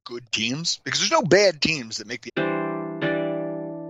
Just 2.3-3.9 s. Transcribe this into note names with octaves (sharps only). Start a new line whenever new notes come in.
E3 G3 D4 C5
E3 G3 D4 D5